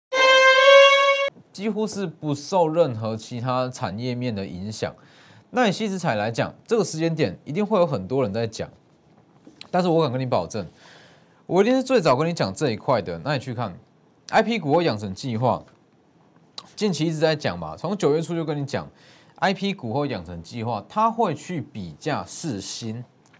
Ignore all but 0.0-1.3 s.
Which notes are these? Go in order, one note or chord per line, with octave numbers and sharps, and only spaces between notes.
C5
C#5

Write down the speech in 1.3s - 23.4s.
几乎是不受任何其他产业面的影响。那以细制裁来讲，这个时间点一定会有很多人在讲，但是我敢跟你保证，我一定是最早跟你讲这一块的。那你去看 IP 股或养成计划，近期一直在讲嘛，从九月初就跟你讲 IP 股后养成计划，它会去比价试新。